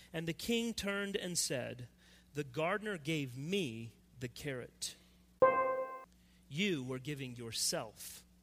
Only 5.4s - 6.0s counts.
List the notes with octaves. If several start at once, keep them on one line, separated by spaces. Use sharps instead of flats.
C5